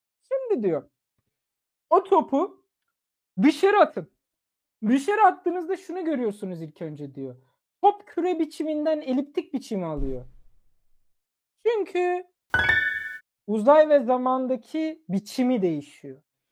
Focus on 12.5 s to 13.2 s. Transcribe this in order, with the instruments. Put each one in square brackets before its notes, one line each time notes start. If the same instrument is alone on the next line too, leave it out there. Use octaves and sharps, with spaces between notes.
[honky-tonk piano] F#6
G#6
C#7
A6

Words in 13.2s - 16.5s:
uzay ve zamandaki biçimi değişiyor.